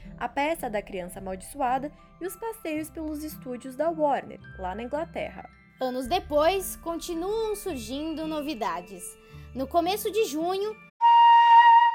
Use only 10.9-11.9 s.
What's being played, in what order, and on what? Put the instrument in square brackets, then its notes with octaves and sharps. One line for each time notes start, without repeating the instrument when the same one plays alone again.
[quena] A#5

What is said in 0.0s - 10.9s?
a peça da criança amaldiçoada e os passeios pelos estúdios da Warner, lá na Inglaterra. Anos depois, continuam surgindo novidades. No começo de junho,